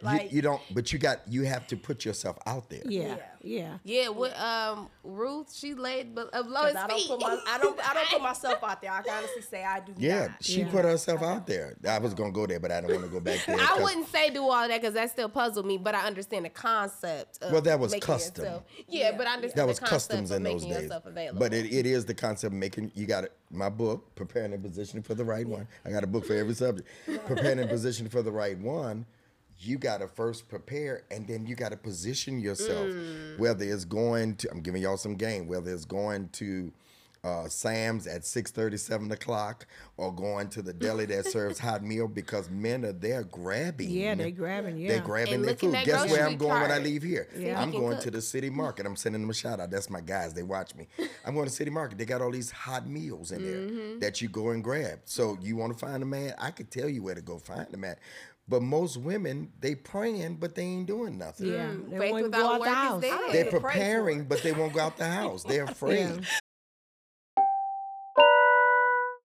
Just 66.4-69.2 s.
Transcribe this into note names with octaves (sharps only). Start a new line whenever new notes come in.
G5
B4 D5 A#5 F7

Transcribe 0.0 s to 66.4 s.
you- Like you, don't. But you got. You have to put yourself out there. yeah, yeah. Yeah, with um Ruth, she laid be- below his I don't put my I don't I don't put myself out there. I can honestly say I do Yeah, not. she Yeah. put herself out there. I was gonna go there, but I don't want to go back there. I 'cause- wouldn't say do all that because that still puzzled me, but I understand the concept. Of Well, that was custom. Yourself, yeah, but I understand That was the concept customs of in those days. But it, it is the concept of making. You got it. My book, preparing and positioning for the right one. I got a book for every subject. preparing and positioning for the right one. You got to first prepare, and then you got to position yourself. Mm. Whether it's going to, I'm giving y'all some game. Whether it's going to. Uh, Sam's at 6 7 o'clock, or going to the deli that serves hot meal because men are there grabbing. Yeah, they grabbing, yeah. They're grabbing And their food. Guess where I'm going when I leave here? Yeah. I'm going cook. to the city market. I'm sending them a shout out. That's my guys. They watch me. I'm going to city market. They got all these hot meals in there Mm-hmm. that you go and grab. So you want to find a man? I could tell you where to go find a man. But most women, they praying, but they ain't doing nothing. Yeah, Mm, they faith won't without go out work the is house. dead. They're to pray for preparing, but they won't go out the house. They're afraid.